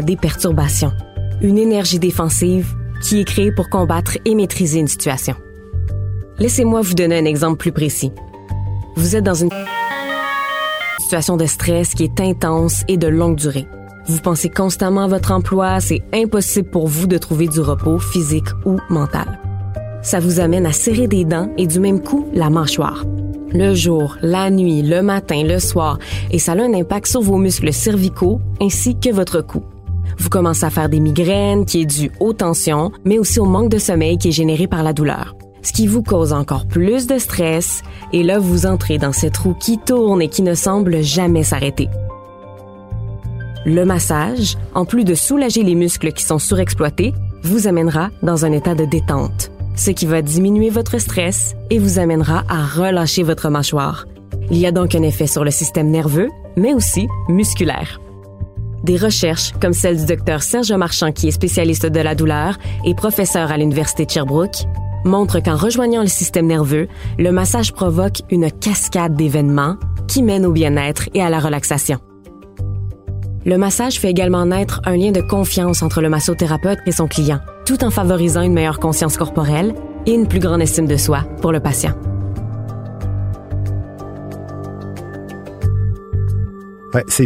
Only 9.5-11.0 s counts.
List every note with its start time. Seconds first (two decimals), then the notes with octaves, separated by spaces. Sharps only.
9.51 G3
9.66 A#4
9.91 C#4
10.09 D#5
10.23 C#5
10.49 D#5
10.81 F5